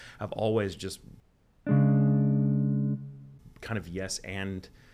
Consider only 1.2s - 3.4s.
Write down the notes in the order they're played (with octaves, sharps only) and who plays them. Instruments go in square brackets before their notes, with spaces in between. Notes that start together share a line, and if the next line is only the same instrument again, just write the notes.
[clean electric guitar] C#3 G#3 D4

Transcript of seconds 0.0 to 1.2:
I've always just